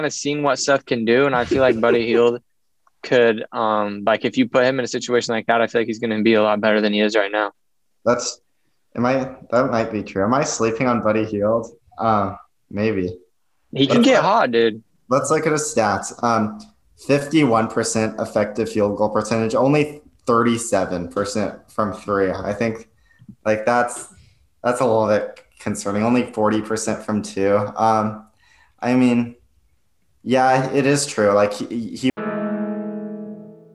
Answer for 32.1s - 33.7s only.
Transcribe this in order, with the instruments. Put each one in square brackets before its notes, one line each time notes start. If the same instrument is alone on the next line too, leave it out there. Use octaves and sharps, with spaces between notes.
[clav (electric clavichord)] E3 G#3 A3